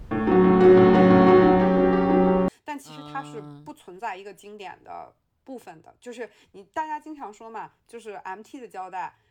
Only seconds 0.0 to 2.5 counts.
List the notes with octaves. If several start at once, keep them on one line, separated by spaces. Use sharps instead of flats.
A2
F#3 C#4 F#4
A2
F#3 C#4 F#4
A2
F#3 C#4 F#4
A2
F#3 C#4 F#4
F#3
C#4 G4
F#3
C#4 G4
F#3
C#4 G4